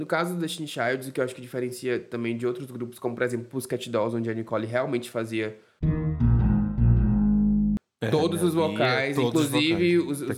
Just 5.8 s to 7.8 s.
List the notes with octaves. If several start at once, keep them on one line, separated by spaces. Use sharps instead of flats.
D#2 D#3
A#1 A#2
G#1 G#2
A#1 A#2
G#1 G#2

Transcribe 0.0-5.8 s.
no caso do Destiny Child, o que eu acho que diferencia também de outros grupos, como por exemplo Pussycat Dolls, onde a Nicole realmente fazia